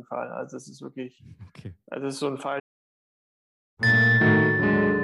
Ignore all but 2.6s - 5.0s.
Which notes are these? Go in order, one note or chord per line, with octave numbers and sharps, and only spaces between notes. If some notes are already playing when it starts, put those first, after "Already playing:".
G2 A#2 A3 A6
A2 D#3 A3 F#4
D#2 D3 F#3 G#3